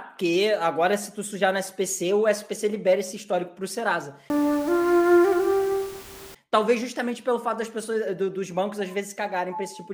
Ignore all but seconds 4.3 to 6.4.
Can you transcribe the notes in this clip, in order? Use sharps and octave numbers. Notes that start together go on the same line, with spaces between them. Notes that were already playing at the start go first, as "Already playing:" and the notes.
Already playing: D4
F4
G4
F4
G4